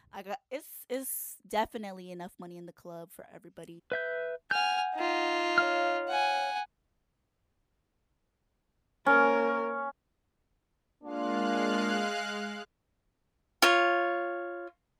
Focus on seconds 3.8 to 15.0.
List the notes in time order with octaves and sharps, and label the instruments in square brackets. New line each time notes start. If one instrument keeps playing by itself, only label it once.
[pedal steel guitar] B4 E5 G6
[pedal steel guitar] F#5 G6 [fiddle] G#5 F6
[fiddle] D#4 F4
[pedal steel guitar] C#5 F5 F6
[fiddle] F#5 G#5
[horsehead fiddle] A#3 A#4 [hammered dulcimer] C#4
[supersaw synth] G#3 F5 F#6 [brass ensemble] A#3 D4 F4
[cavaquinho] F4 C#5